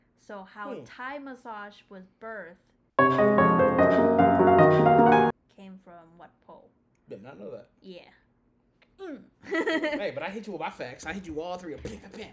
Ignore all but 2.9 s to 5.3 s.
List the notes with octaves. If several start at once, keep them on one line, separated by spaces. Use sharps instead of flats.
C3 C#5
G#3 D#5
F2 C#5
F2 C5
F#2 D#5
A#3
F#2 F5
F#3
F5
D#3 D#5
A#3
F5
A#3
F#5
G#5